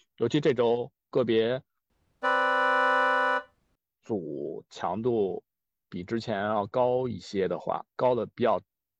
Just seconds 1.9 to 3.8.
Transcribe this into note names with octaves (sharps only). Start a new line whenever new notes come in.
C4 B4 D5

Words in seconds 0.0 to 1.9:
尤其这周个别